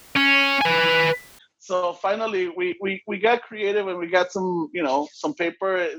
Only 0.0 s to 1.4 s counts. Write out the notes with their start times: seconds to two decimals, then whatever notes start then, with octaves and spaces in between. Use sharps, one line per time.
0.16 C#4
0.61 B4 G#5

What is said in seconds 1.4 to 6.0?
So finally, we, we, we got creative and we got some, you know, some paper.